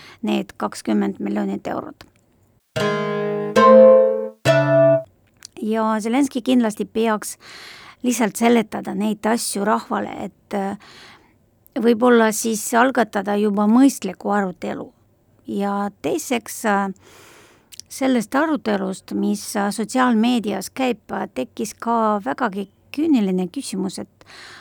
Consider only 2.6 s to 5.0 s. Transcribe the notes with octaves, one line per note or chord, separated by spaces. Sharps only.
D#3 G#3
A3 A#4 C5
C#3 D4 E5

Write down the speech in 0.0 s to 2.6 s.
need kakskümmend miljonit eurot.